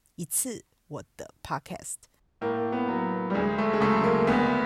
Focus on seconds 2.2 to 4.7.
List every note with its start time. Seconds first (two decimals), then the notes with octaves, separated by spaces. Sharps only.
2.41 A2 A#3
2.72 B3
2.88 F#3
3.30 G3
3.34 D2 G#3
3.58 A3
3.73 G#3
3.80 C#3 F#3 A3
4.04 A#3
4.27 D2 B3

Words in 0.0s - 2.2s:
一次我的 podcast。